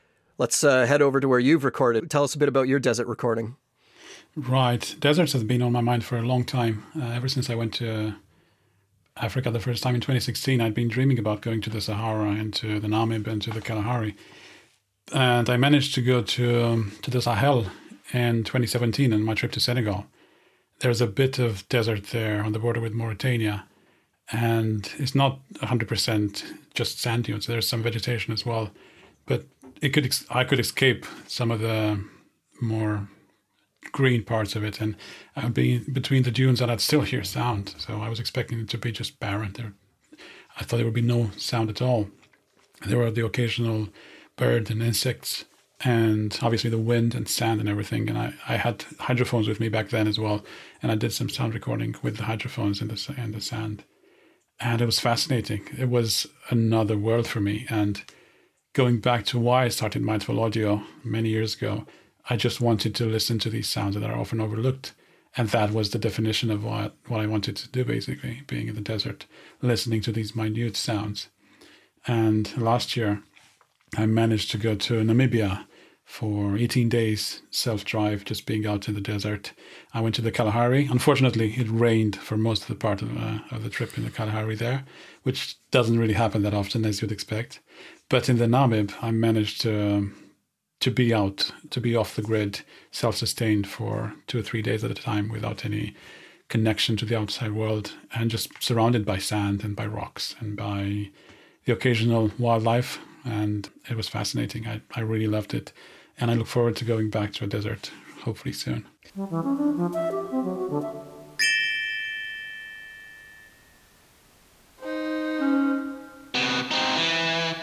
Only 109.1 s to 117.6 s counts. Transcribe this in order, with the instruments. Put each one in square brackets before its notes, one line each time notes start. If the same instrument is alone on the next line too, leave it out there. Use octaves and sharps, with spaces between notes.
[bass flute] G3
E3
C#4
D4
F3
E5
G4
C4
F#3
F#4
D3
E5
[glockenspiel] A6 A#6 D7 E7 G7
[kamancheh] D#4 C5
[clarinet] C#4
[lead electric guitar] C3 B3
C4 D#4
E3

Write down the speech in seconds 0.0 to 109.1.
Let's uh, head over to where you've recorded. Tell us a bit about your desert recording. Right, deserts has been on my mind for a long time. Uh, ever since I went to Africa the first time in 2016, I'd been dreaming about going to the Sahara and to the Namib and to the Kalahari. And I managed to go to um, to the Sahel in 2017 on my trip to Senegal. There's a bit of desert there on the border with Mauritania, and it's not 100% just sand dunes. There's some vegetation as well, but it could I could escape some of the more green parts of it, and I'd be between the dunes and I'd still hear sound. So I was expecting it to be just barren. There, I thought there would be no sound at all. There were the occasional bird and insects, and obviously the wind and sand and everything. And I, I had hydrophones with me back then as well, and I did some sound recording with the hydrophones in the in the sand, and it was fascinating. It was another world for me, and going back to why I started Mindful Audio many years ago I just wanted to listen to these sounds that are often overlooked. And that was the definition of what, what I wanted to do, basically, being in the desert, listening to these minute sounds. And last year, I managed to go to Namibia for 18 days self drive, just being out in the desert. I went to the Kalahari. Unfortunately, it rained for most of the part of, uh, of the trip in the Kalahari there, which doesn't really happen that often as you'd expect. But in the Namib, I managed to. Um, to be out, to be off the grid, self sustained for two or three days at a time without any connection to the outside world and just surrounded by sand and by rocks and by the occasional wildlife. And it was fascinating. I, I really loved it. And I look forward to going back to a desert hopefully soon.